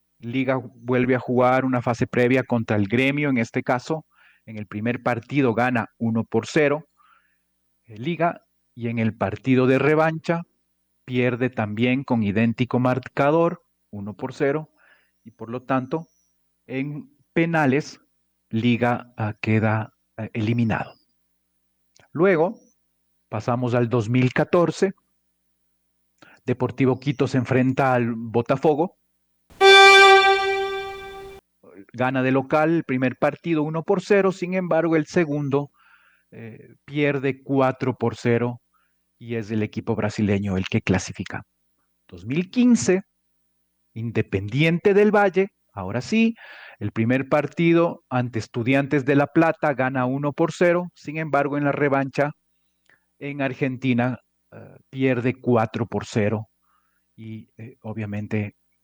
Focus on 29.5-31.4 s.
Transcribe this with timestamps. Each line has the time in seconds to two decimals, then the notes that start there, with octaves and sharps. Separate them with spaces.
29.62 G4